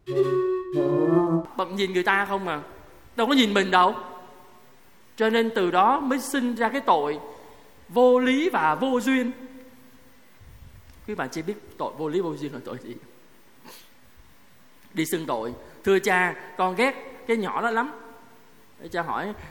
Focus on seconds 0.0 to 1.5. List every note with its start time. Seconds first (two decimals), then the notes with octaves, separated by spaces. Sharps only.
0.07 C#3 F#4
0.15 G4
0.22 F#4
0.73 D3 F4
0.81 C#3
0.89 D3
0.97 D#3
1.05 E3
1.16 F3
1.27 E3